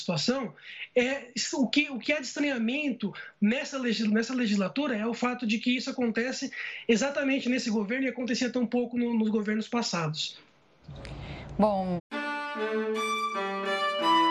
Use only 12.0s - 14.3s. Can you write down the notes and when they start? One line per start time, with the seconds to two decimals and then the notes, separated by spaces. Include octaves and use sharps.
12.11 D4
12.57 A3
12.95 D6
13.34 G3
13.65 D5
13.99 E3 B5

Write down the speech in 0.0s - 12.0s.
situação, é o que, o que há de estranhamento nessa, nessa legislatura é o fato de que isso acontece exatamente nesse governo e acontecia tão pouco no, nos governos passados. Bom,